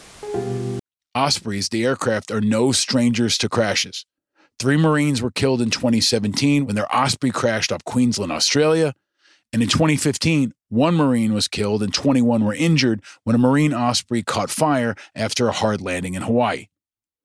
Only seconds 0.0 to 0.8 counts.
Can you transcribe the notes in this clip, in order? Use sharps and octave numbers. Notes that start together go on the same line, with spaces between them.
G#4
C2 B2 G3 B3 F4 G4